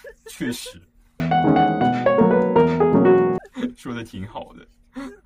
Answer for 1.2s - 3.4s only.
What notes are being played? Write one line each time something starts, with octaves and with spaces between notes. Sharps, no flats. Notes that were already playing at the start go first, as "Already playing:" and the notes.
Already playing: E2
F#5
D#3 G#3 C#4
F#5
B2 F#5
C#5
F#3 A#3
B4
E2 A#4
G#4
B2 F#3 A#3 C#4
F#4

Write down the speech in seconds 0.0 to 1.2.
确实，